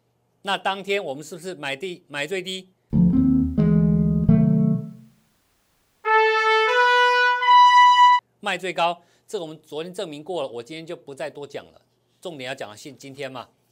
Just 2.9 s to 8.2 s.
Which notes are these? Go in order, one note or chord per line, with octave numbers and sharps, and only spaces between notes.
D2 E3 F3
D#2 A#3 C4
D2 E3 F#3 G#3
C3 D#3 F#3 A3
A4
B4
B5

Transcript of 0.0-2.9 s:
那当天我们是不是买低买最低